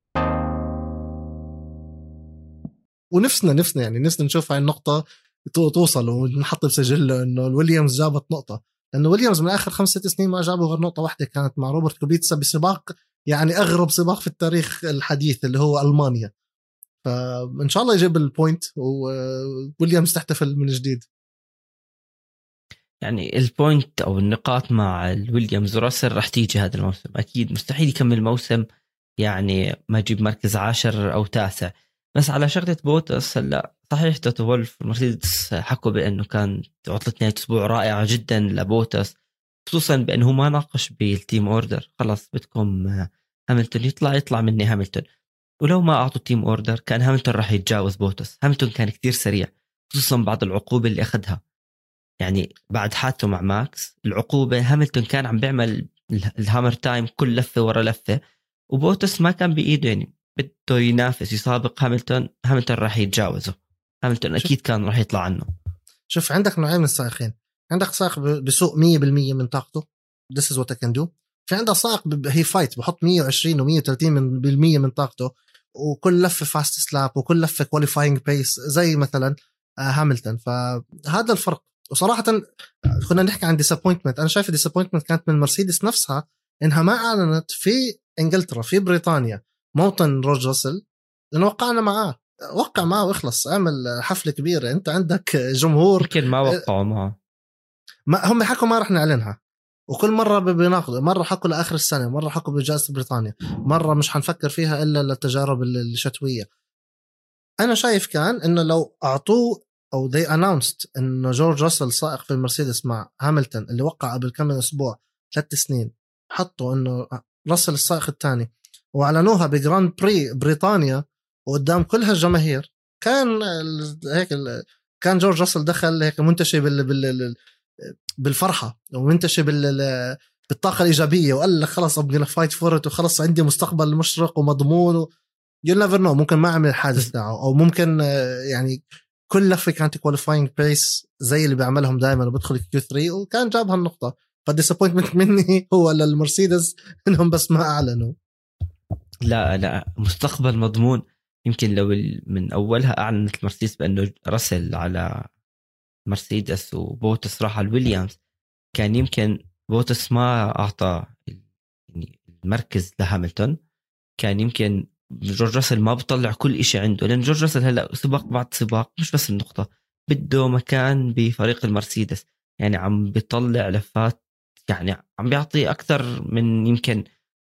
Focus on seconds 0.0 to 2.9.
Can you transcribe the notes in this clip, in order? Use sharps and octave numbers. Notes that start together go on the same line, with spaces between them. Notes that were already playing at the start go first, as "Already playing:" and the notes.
D#2 C4 D#5 A5